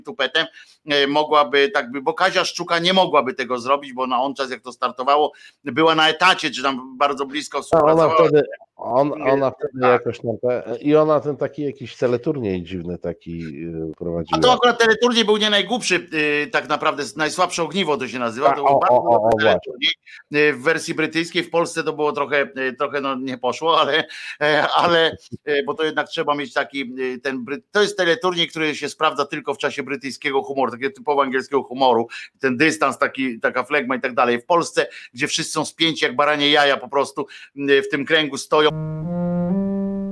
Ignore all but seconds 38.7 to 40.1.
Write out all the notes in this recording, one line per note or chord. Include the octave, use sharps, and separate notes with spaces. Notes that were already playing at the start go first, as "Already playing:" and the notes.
Already playing: D#3
F3
G3